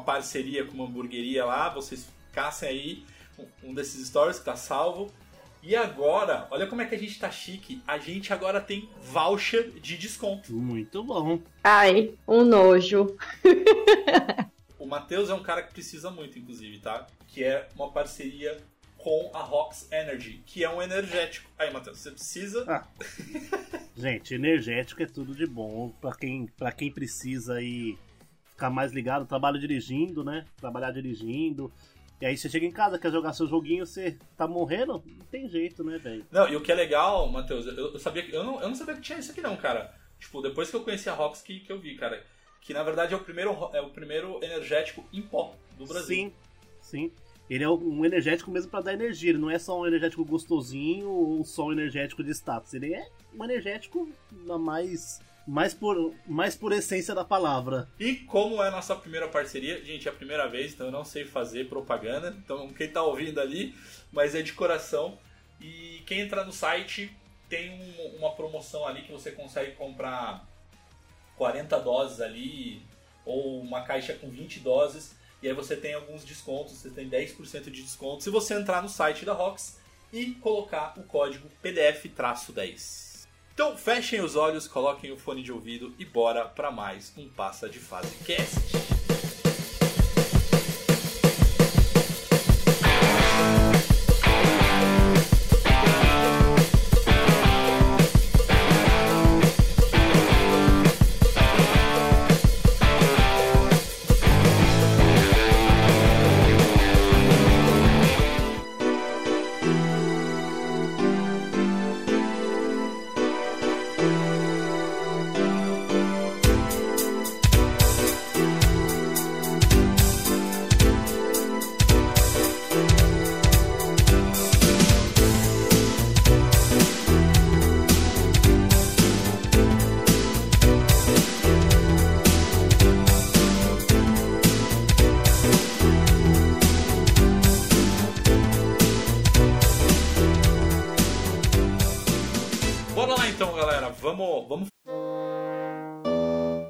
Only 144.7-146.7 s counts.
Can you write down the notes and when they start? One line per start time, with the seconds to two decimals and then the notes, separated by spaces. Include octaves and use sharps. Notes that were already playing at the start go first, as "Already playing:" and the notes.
144.87 D#3 C4
146.05 E2 D5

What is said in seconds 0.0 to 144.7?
parceria com uma hamburgueria lá. Vocês caçem aí um- um desses stories que tá salvo. E agora, olha como é que a gente tá chique. A gente agora tem voucher de desconto. Muito bom. Ai, um nojo. O Matheus é um cara que precisa muito, inclusive, tá? Que é uma parceria com a Rox Energy, que é um energético. Aí, Matheus, você precisa. Gente, energético é tudo de bom. Pra quem, pra quem precisa aí ficar mais ligado, trabalho dirigindo, né? Trabalhar dirigindo. E aí você chega em casa, quer jogar seu joguinho, você tá morrendo? Não tem jeito, né, velho? Não, e o que é legal, Matheus, eu, eu sabia que. Eu não, eu não sabia que tinha isso aqui, não, cara. Tipo, depois que eu conheci a Rox que, que eu vi, cara. Que na verdade é o primeiro, ro- é o primeiro energético em pó do Brasil. Sim, sim. Ele é um energético mesmo pra dar energia. Ele não é só um energético gostosinho ou só um energético de status. Ele é um energético mais, mais, por, mais por essência da palavra. E como é a nossa primeira parceria, gente, é a primeira vez, então eu não sei fazer propaganda. Então quem tá ouvindo ali, mas é de coração. E quem entrar no site tem um- uma promoção ali que você consegue comprar 40 doses ali, ou uma caixa com 20 doses. E aí você tem alguns descontos, você tem 10% de desconto se você entrar no site da Rox e colocar o código PDF-10. Então fechem os olhos, coloquem o fone de ouvido e bora para mais um Passa de Fase Cast. Vamos,